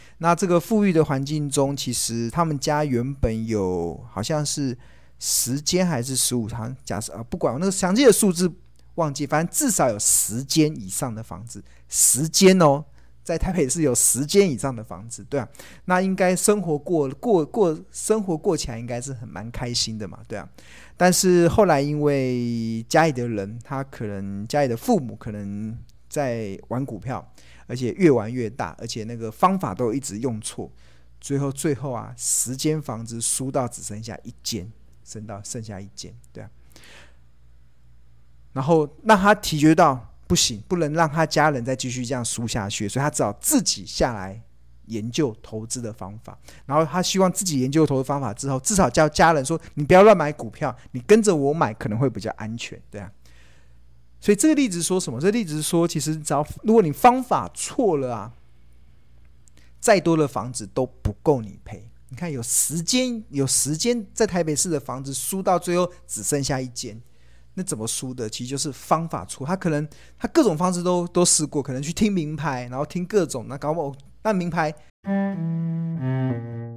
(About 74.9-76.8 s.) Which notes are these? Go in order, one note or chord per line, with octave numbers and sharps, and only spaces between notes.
G3
E3
C3
A#2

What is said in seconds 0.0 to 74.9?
那这个富裕的环境中，其实他们家原本有好像是十间还是十五间，假设啊，不管那个详细的数字忘记，反正至少有十间以上的房子，十间哦。在台北市有十间以上的房子，对啊，那应该生活过过过生活过起来应该是很蛮开心的嘛，对啊。但是后来因为家里的人，他可能家里的父母可能在玩股票，而且越玩越大，而且那个方法都一直用错，最后最后啊，十间房子输到只剩下一间，剩到剩下一间，对啊。然后让他体觉到。不行，不能让他家人再继续这样输下去，所以他只好自己下来研究投资的方法。然后他希望自己研究投资方法之后，至少叫家人说：“你不要乱买股票，你跟着我买可能会比较安全。”对啊。所以这个例子说什么？这例子是说，其实只要如果你方法错了啊，再多的房子都不够你赔。你看，有时间，有时间在台北市的房子输到最后只剩下一间。那怎么输的？其实就是方法出。他可能他各种方式都都试过，可能去听名牌，然后听各种那搞不好那名牌